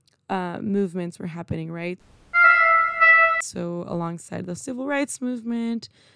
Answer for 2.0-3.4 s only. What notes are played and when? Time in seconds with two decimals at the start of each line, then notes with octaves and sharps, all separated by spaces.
2.35 F5
2.44 E5
3.01 E5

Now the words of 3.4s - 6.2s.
So, alongside the civil rights movement,